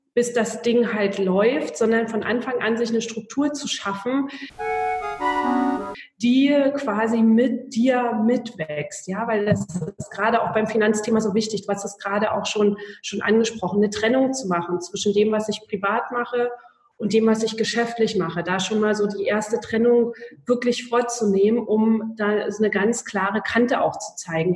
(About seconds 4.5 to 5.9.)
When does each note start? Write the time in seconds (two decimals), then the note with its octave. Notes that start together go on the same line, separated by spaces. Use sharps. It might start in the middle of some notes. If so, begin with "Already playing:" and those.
4.59 A4 F#5 G#5
5.02 G#4 F5 D#6
5.21 D4 F#4 A#5 B5
5.44 B3 C#4
5.77 G3 G#4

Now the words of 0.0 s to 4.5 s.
bis das Ding halt läuft, sondern von Anfang an sich eine Struktur zu schaffen,